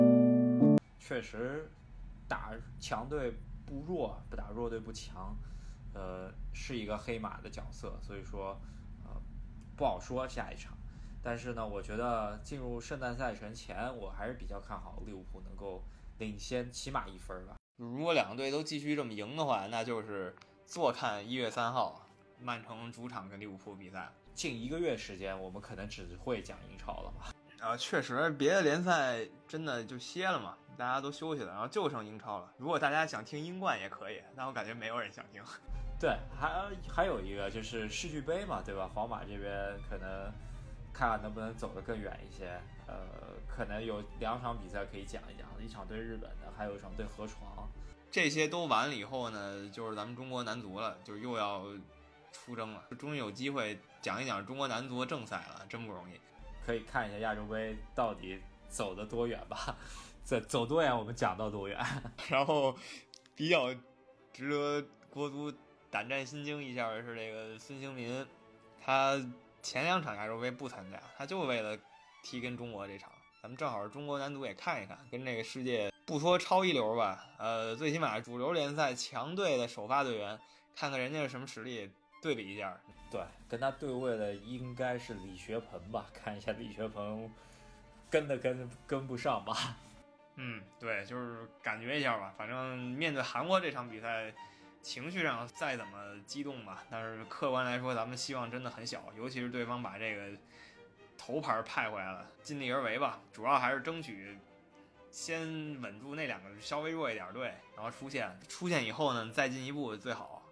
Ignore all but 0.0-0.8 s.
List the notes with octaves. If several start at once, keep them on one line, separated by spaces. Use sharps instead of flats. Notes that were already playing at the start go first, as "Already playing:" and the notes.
Already playing: B2 A3 D5
D3 A3